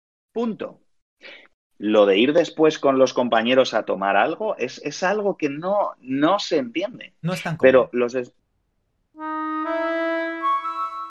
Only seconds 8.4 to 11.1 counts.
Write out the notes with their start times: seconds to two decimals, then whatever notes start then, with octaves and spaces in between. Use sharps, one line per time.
9.17 D#4
9.65 E4
10.42 C#6
10.64 E6